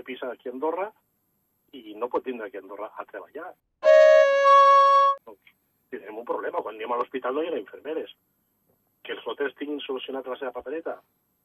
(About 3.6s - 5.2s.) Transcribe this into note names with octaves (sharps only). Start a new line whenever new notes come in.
C#5 D#5
C#6